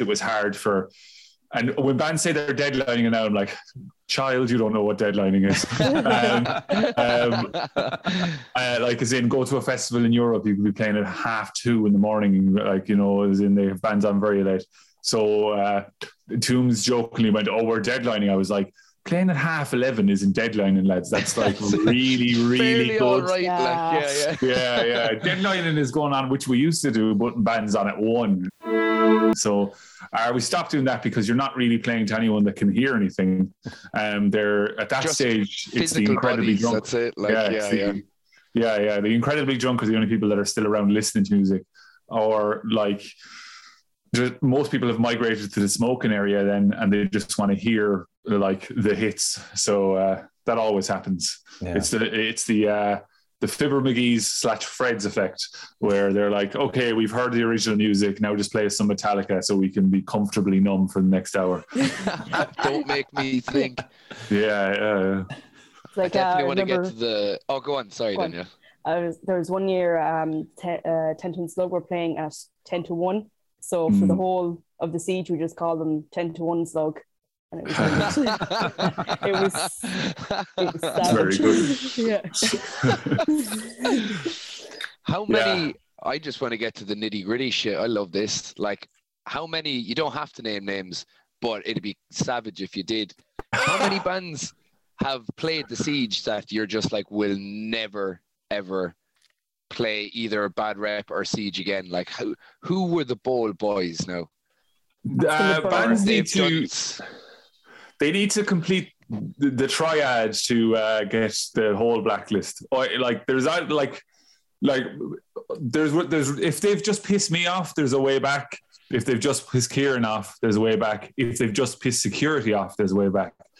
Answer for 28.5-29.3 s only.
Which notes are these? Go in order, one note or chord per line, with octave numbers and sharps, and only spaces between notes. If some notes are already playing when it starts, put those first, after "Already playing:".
A3 E4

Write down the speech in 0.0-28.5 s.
it was hard for. And when bands say they're deadlining it now, I'm like, child, you don't know what deadlining is. um, um, uh, like as in go to a festival in Europe, you could be playing at half two in the morning, like you know, as in they have bands on very late. So uh, Tooms jokingly went, "Oh, we're deadlining." I was like, "Playing at half eleven isn't deadlining, lads. That's like really, really good." all right. Yeah. Like, yeah, yeah. yeah, yeah. Deadlining is going on, which we used to do, putting bands on at one.